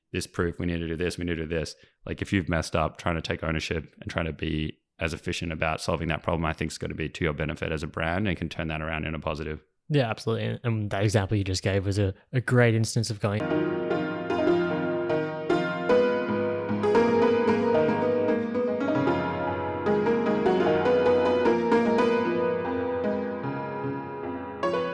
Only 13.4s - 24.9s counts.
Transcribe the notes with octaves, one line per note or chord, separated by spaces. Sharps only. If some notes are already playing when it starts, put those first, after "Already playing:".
Already playing: F2 D#3 F3 G#3 D#4 F4
D#3 F#3 D#4
D#3 F3 F4
F2 F4
D#4
F3 F4
D#3
D#3 D#4
D#3 F3 F4
G#3 B3 B4
G#2
G#2
G#4
A#3 A#4
G#2
B3 B4
G#2 A#3 A#4
D#3 D#4
G#2 A#3
B3
G#3 A#3
B3
G#3
C#4
D#4
C#3 C#4
F#2 F3 F4
F#2
D#3 G#3 G#4
A#3 A#4
D#3 G#3 G#4
F#3 F#4
F4
F#2 D#3 D#4
B3 B4
F#2 B3 B4
B3 B4
F3 A#3 A#4
A#3 A#4
G#3
B3 B4
F3
F2
G#3
C#3
C#3
F2
F3 C#5
B4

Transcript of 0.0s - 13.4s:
this proof, we need to do this, we need to do this. Like if you've messed up, trying to take ownership and trying to be as efficient about solving that problem, I think is going to be to your benefit as a brand and can turn that around in a positive. Yeah, absolutely. And- that example you just gave was a, a great instance of going